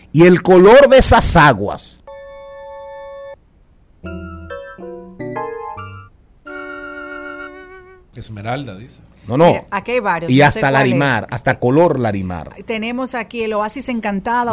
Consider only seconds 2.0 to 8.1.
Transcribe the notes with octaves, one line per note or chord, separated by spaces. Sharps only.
C#5 A5
E2 F3 F#3 E4 E6 F6
B4 C#5 E6 G6 A6
F#3 F4 B4
B2 D#3 D4 F#4 B6
A4 A#4 D#5 G#5 A5 C6
G2 D6 E6 F6
D4 F#4 F6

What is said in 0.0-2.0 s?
Y el color de esas aguas.